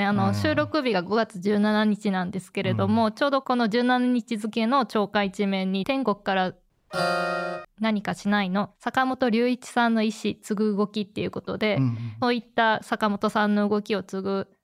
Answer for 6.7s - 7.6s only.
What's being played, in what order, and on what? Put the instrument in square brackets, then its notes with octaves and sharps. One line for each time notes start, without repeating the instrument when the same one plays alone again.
[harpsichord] F3 F#3 [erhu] D#5 [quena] F6